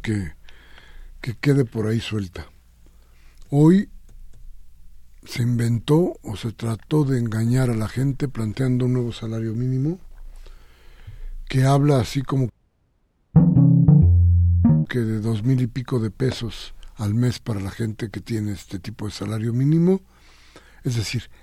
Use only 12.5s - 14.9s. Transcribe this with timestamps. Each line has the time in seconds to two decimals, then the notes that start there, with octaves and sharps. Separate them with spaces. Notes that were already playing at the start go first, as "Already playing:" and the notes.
13.36 D#3 F3 B3 C4
13.56 C3 E3 C#4
13.88 D3 F3
14.02 F2
14.65 D#3 A#3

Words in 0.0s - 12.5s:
que, que quede por ahí suelta. Hoy se inventó o se trató de engañar a la gente planteando un nuevo salario mínimo que habla así como